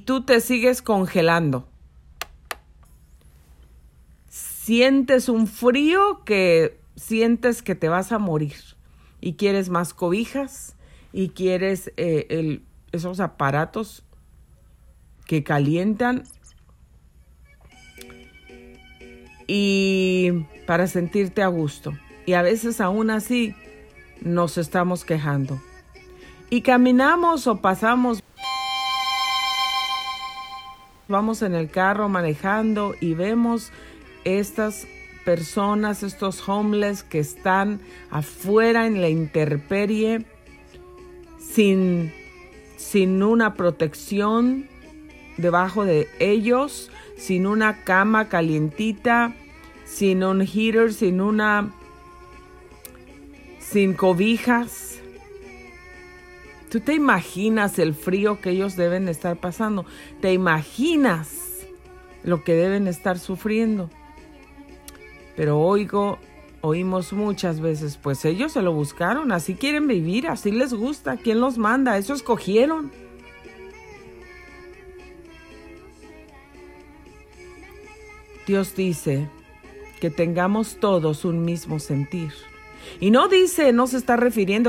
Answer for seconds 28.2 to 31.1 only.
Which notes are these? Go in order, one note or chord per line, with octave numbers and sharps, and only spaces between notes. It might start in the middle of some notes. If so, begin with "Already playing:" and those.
G5 C6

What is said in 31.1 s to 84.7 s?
vamos en el carro manejando y vemos estas personas, estos homeless que están afuera en la intemperie sin, sin una protección, debajo de ellos, sin una cama calientita, sin un heater, sin una... sin cobijas. ¿Tú te imaginas el frío que ellos deben estar pasando? ¿Te imaginas lo que deben estar sufriendo? Pero oigo, oímos muchas veces, pues ellos se lo buscaron, así quieren vivir, así les gusta, ¿quién los manda? Eso escogieron. Dios dice que tengamos todos un mismo sentir. Y no dice, no se está refiriendo